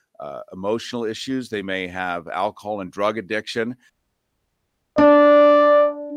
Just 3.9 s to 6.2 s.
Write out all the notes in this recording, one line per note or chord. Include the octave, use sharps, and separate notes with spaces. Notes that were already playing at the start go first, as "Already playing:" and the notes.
D4 D5